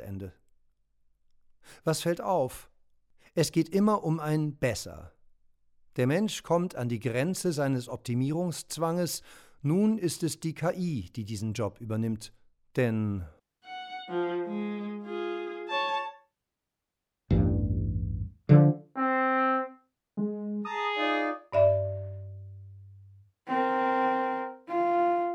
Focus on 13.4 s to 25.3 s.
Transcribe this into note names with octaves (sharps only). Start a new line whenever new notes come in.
F#5
F3
G#3
F4 G#4
C#5 A5
A1 E2 G2
D3 F3
C4
G#3
G#4 A5 A#5 D#6
D#4 F4 D5
G2 D5 E5
C4 A#4
F4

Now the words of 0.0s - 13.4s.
Ende. Was fällt auf? Es geht immer um ein Besser. Der Mensch kommt an die Grenze seines Optimierungszwanges, nun ist es die KI, die diesen Job übernimmt. Denn